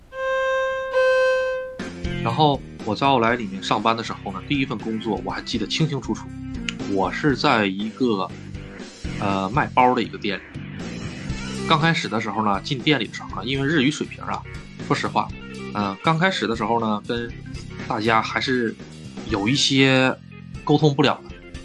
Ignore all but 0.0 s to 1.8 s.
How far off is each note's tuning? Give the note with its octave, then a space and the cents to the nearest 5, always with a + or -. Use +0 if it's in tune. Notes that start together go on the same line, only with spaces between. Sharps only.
C5 +15
C5 -15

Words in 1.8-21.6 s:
然后我在奥莱里面上班的时候呢，第一份工作我还记得清清楚楚，我是在一个呃卖包的一个店里。刚开始的时候呢，进店里的时候啊，因为日语水平啊，说实话，嗯，刚开始的时候呢，跟大家还是有一些沟通不了的，